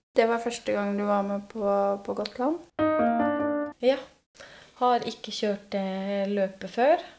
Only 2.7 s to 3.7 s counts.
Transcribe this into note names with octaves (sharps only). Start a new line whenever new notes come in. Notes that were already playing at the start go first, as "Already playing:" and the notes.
D#4
A#3
D4
D4